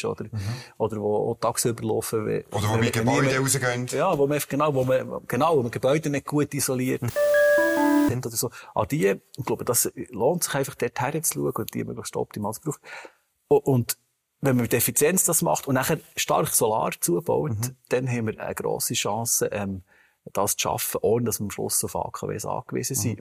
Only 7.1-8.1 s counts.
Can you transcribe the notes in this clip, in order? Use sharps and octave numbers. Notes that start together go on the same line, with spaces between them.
D5
G#6
E4
D4